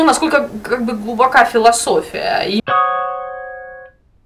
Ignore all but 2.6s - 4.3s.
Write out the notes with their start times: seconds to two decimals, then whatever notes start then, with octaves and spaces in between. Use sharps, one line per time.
2.68 C5 C#5 F#5 C#6 D#6